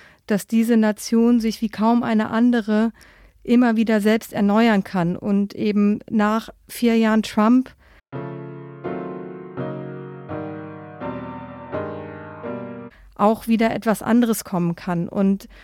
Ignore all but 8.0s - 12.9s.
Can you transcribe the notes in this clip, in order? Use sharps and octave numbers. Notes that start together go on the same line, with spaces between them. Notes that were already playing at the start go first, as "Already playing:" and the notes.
C#3 F3 A3
D#3 F#3 A3 C4 F4
C#3 F#3 A#3 D#4
G#2 D#3 G3
E2 B2 G3 C4
G2 D#3 G#3
B2 G3 A#3